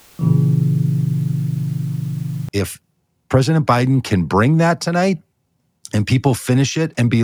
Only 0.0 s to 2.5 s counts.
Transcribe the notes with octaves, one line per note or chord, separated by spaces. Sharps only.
A#2 C#3 E3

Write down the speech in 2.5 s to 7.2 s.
If President Biden can bring that tonight, and people finish it and be